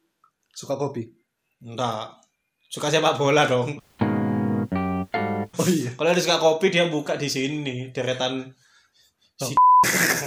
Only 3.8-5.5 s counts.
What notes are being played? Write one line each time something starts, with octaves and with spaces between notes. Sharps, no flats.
G#2 B2 D#3 G#3 A#3 C#4
F#2 G4
G#2 G3 E4 F#4 A4 F5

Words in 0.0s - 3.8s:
Suka kopi. Enggak. Suka sepak bola dong.